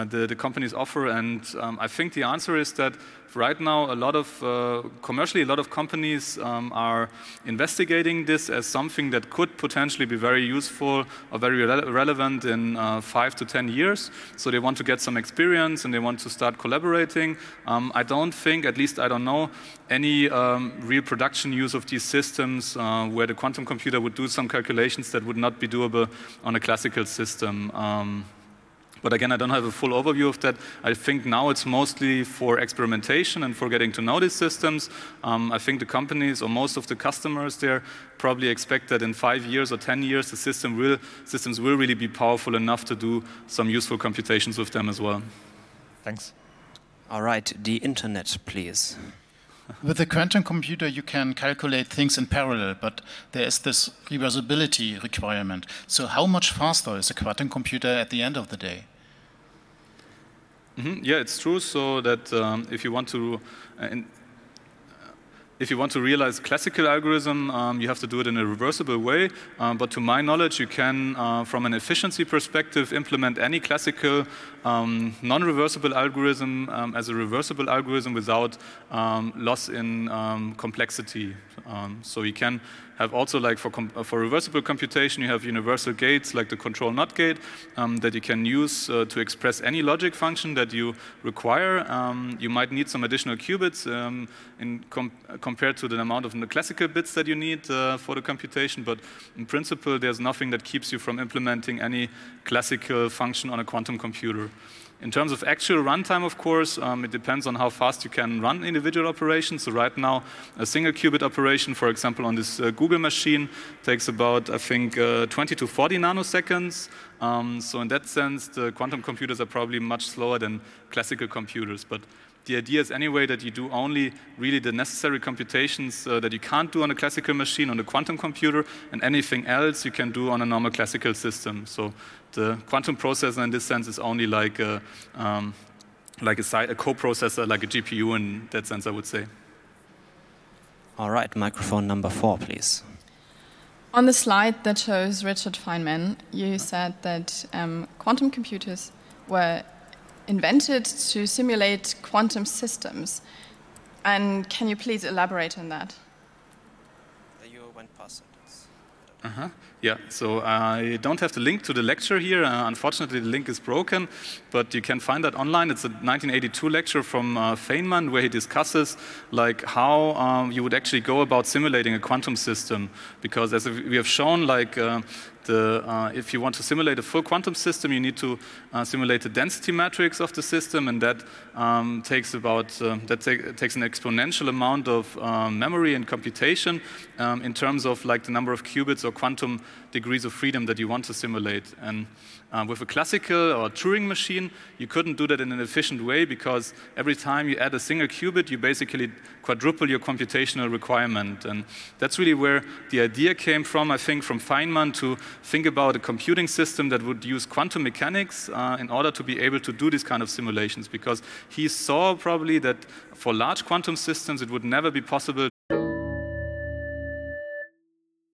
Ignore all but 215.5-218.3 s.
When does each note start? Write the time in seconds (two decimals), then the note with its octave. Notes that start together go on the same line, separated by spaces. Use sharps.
215.70 D#2 A2 C#4 E4 G#4 A#4 C#5 D5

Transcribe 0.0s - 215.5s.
the, the companies offer. And I think the answer is that right now a lot of uh, commercially a lot of companies um, are investigating this as something that could potentially be very useful or very re relevant in uh, five to ten years. So they want to get some experience and they want to start collaborating. Um, I don't think, at least I don't know, any um, real production use of these systems uh, where the quantum computer would do some calculations that would not be doable on a classical system. But again, I don't have a full overview of that. I think now it's mostly for experimentation and for getting to know these systems. Um, I think the companies or most of the customers there probably expect that in five years or 10 years, the system will, systems will really be powerful enough to do some useful computations with them as well. Thanks. All right, the internet, please. With a quantum computer, you can calculate things in parallel, but there is this reversibility requirement. So, how much faster is a quantum computer at the end of the day? Mm -hmm. Yeah, it's true. So that um, if you want to, uh, if you want to realize classical algorithm, um, you have to do it in a reversible way. Um, but to my knowledge, you can, uh, from an efficiency perspective, implement any classical um, non-reversible algorithm um, as a reversible algorithm without um, loss in complexity. so you can have also like for, for reversible computation, you have universal gates like the control not gate that you can use uh, to express any logic function that you require. You might need some additional qubits in compared to the amount of the classical bits that you need uh, for the computation, but in principle, there's nothing that keeps you from implementing any classical function on a quantum computer. In terms of actual runtime, of course, um, it depends on how fast you can run individual operations. So right now, a single qubit operation, for example, on this uh, Google machine, takes about, I think, uh, 20 to 40 nanoseconds. Um, so in that sense, the quantum computers are probably much slower than classical computers. But the idea is anyway that you do only really the necessary computations uh, that you can't do on a classical machine on a quantum computer, and anything else you can do on a normal classical system. So the quantum processor in this sense is only like a, um, like a, a co-processor, like a GPU in that sense, I would say. All right, microphone number four, please. On the slide that shows Richard Feynman, you said that um, quantum computers were invented to simulate quantum systems. And can you please elaborate on that? You went past it. Uh-huh. Yeah, so I don't have the link to the lecture here. Uh, unfortunately, the link is broken, but you can find that online. It's a 1982 lecture from uh, Feynman where he discusses like how um, you would actually go about simulating a quantum system. Because as we have shown, like uh, the, uh, if you want to simulate a full quantum system, you need to uh, simulate the density matrix of the system, and that um, takes about uh, that take, takes an exponential amount of um, memory and computation um, in terms of like the number of qubits or quantum degrees of freedom that you want to simulate. And uh, with a classical or Turing machine, you couldn't do that in an efficient way because every time you add a single qubit, you basically quadruple your computational requirement. And that's really where the idea came from, I think, from Feynman to think about a computing system that would use quantum mechanics uh, in order to be able to do these kind of simulations because he saw probably that for large quantum systems, it would never be possible